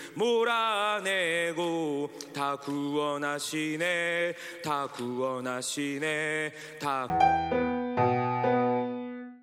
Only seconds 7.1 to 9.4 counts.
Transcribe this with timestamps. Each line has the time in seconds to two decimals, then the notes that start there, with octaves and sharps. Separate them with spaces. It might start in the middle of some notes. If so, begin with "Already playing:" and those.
Already playing: E2
7.20 G5
7.51 B3
7.97 B2
8.43 B3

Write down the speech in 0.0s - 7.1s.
몰아내고 다 구원하시네. 다 구원하시네. 다